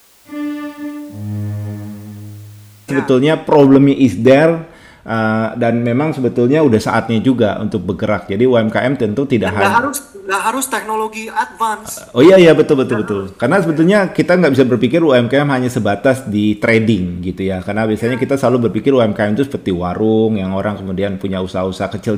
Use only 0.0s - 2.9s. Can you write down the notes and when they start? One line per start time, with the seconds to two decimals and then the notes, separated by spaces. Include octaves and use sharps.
0.30 D4
1.12 G#2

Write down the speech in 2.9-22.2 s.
sebetulnya problemnya is there uh, dan memang sebetulnya udah saatnya juga untuk bergerak. Jadi UMKM tentu tidak harus nggak harus teknologi advance. Oh iya iya betul betul betul. Karena sebetulnya kita nggak bisa berpikir UMKM hanya sebatas di trading gitu ya. Karena biasanya kita selalu berpikir UMKM itu seperti warung yang orang kemudian punya usaha-usaha kecil